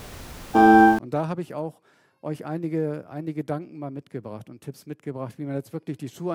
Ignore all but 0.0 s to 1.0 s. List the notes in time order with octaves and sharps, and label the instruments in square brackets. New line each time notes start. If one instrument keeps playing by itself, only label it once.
[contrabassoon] A2 [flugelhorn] G5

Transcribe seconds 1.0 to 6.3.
Und da habe ich auch euch einige, einige Gedanken mal mitgebracht und Tipps mitgebracht, wie man jetzt wirklich die Schuhe